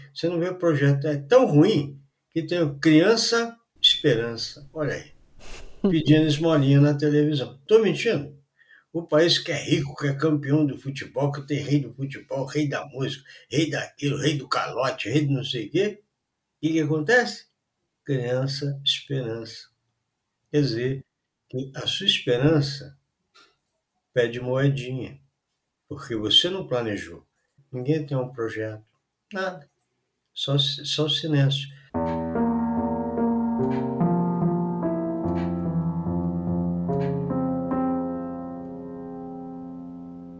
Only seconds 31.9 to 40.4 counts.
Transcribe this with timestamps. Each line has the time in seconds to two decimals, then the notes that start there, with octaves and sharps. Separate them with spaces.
31.94 E2
32.35 A#3
32.77 E2
33.17 A#3
33.59 C3
34.00 F3
34.41 F3
34.83 E4
35.24 F2
35.65 E3
36.06 F2
36.47 F2
36.89 C#3
37.30 C4
37.71 C4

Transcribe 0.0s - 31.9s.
Você não vê o projeto, é tão ruim que tem criança esperança. Olha aí. Pedindo esmolinha na televisão. Estou mentindo? O país que é rico, que é campeão do futebol, que tem rei do futebol, rei da música, rei daquilo, rei do calote, rei do não sei o quê. O que, acontece? Criança, esperança. Quer dizer, que a sua esperança pede moedinha, porque você não planejou. Ninguém tem um projeto, nada. Só, só silêncio.